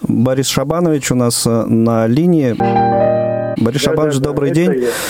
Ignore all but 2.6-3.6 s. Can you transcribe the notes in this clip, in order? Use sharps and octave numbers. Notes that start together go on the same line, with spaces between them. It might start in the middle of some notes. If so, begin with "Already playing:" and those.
Already playing: A#2 G3 A#3 G5
G5
D5
D#5